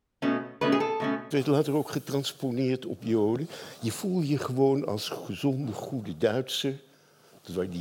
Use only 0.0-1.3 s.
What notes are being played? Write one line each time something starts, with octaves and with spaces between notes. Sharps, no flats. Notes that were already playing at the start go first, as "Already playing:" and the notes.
B2 A3 C#4
B2 A3 C#4 B4
G#4
A4
B2 A3 C#4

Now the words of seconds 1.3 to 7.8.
werd later ook getransponeerd op Joden. Je voel je gewoon als gezonde, goede Duitser. Dat waren die